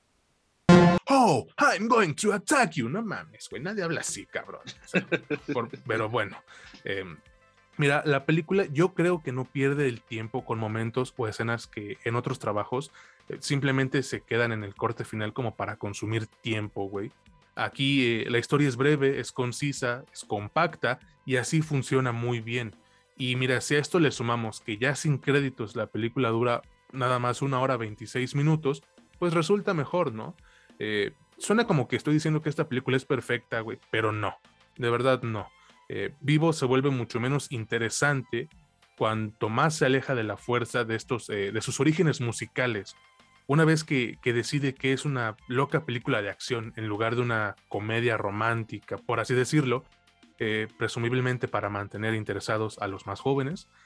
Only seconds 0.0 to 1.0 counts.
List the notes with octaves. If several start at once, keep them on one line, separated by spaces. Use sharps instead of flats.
F3